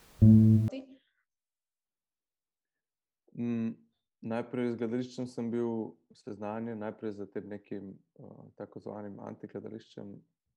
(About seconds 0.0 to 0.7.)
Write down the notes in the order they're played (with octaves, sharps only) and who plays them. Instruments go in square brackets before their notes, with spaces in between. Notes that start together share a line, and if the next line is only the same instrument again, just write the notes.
[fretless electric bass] A2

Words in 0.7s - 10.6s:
ti? Mm, najprej z gledališčem sem bil seznanjen, najprej z tem nekim uh, tako zvanim antigledališčem,